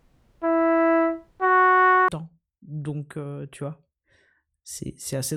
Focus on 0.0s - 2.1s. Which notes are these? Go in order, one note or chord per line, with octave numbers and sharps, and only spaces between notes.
E4
F#4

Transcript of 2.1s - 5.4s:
temps. Donc, euh, tu vois, c'est assez